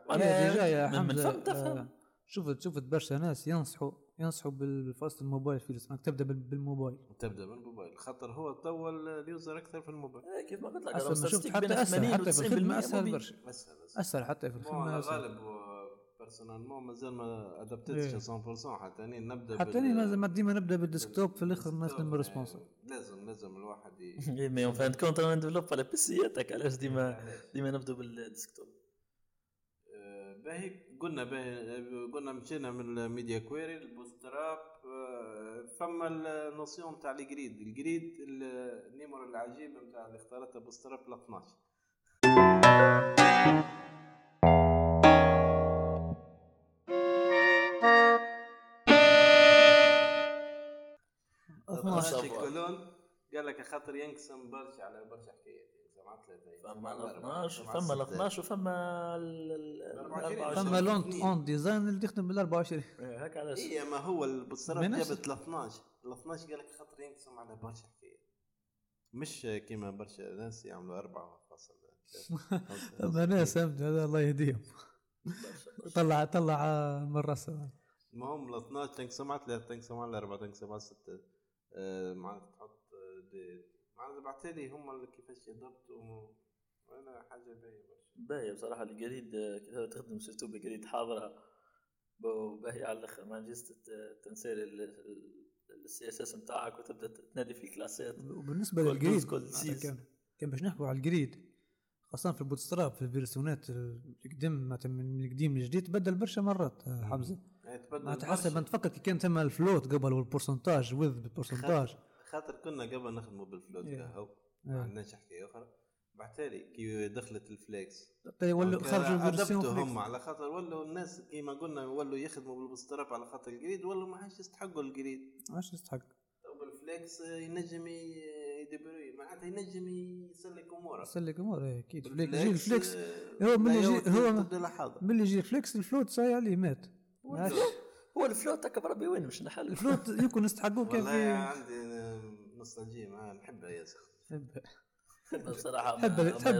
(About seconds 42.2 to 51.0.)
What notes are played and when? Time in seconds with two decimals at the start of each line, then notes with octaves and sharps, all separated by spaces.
42.23 C3 A5
42.37 F#2 E4 F#4
42.63 B2 D5 B5 E6
42.79 C5
43.18 F#3 B3 D4 G4
43.45 D#3
44.43 E2 F5
45.03 D#3 C#4
46.89 F4 C#5
47.31 D5 A#5
47.82 A#3 C#4 A#5
48.88 D4 D#5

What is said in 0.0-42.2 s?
يا ديجا يا من- فم تفهم. شفت شفت برشا ناس ينصحوا ينصحوا بالفاست الموبايل فيروس انك تبدأ بال- بالموبايل. تبدأ من الموبايل خاطر هو توا ال user أكثر في الموبايل. إيه، كيف ما قلت لك ما شفت حتى أسهل 80 حتى في الخدمة 90% أسهل. برشا أسهل أسهل. أسهل حتى في الخدمة أنا أسهل. غالب personnellement مازال ما إيه. ادابتيتش 100% حتى أني نبدأ حتى أنا لازم ديما نبدأ بال desktop في الآخر نخدم بال responsive يعني لازم لازم الواحد ي... إيه، mais en fin de compte أنا نديفلوب على بيسياتك علاش ديما؟ ديما نبدو بال desktop. باهي قلنا باهي قلنا مشينا من ال media query ال Bootstrap آه، فما ال notion تاع ال grid. ال grid ال- ال numéro العجيب نتاع اللي اختارته Bootstrap ل 12